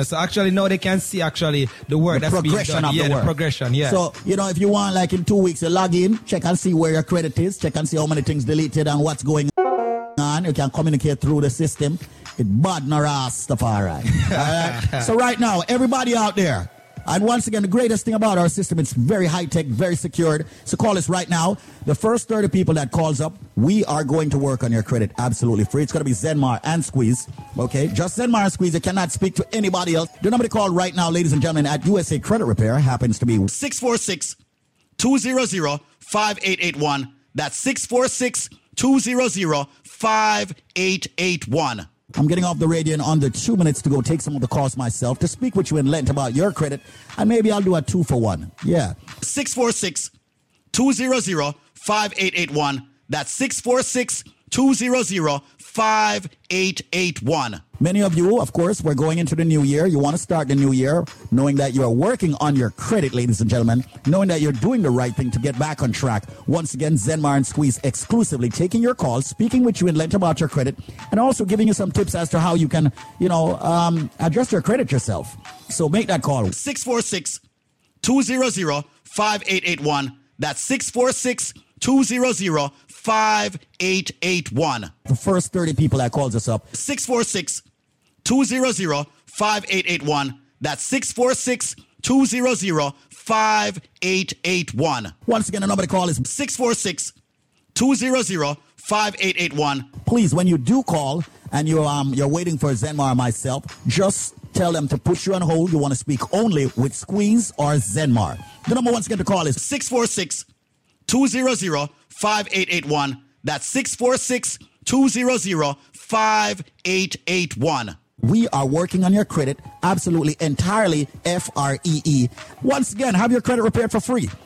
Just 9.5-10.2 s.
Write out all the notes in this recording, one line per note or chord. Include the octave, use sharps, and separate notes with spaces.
F#4
C4
F#4
A#3